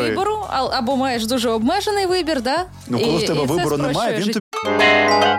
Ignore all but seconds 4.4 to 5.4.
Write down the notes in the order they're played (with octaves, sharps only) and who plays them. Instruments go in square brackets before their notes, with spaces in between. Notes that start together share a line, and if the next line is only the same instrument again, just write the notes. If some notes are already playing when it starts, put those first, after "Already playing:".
[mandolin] A4 D#6
[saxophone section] G2 G#3 [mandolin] C5
[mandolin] C4 E5 C6 [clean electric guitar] G#4 D#5 F#5
[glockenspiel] G#5 B6
[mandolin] C5 F5 [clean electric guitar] D#5 F#5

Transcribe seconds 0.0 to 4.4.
вибору, або маєш дуже обмежений вибір, да? Ну, коли і, в тебе вибору немає, він життя.